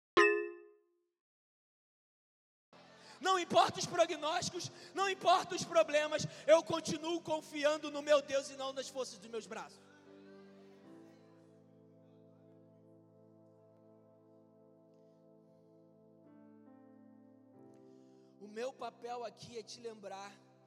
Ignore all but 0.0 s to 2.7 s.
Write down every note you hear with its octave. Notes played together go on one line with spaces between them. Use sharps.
F4 G#4 A6 A#6 E7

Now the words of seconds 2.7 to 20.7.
Não importa os prognósticos, não importa os problemas, eu continuo confiando no meu Deus e não nas forças dos meus braços. Meu papel aqui é te lembrar